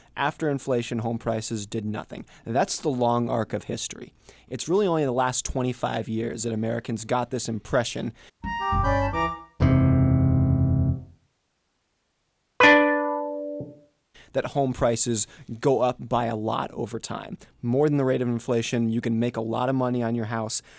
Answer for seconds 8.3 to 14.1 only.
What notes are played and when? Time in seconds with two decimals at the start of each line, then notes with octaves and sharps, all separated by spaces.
8.44 A3 A#5
8.60 G4
8.72 F#1 B2
8.84 G1 C#4 D5 B5 G6
9.01 A5
9.13 C#2 E3 A#5 D6
9.60 F#1 E2 G#2 C3
12.60 D4 B4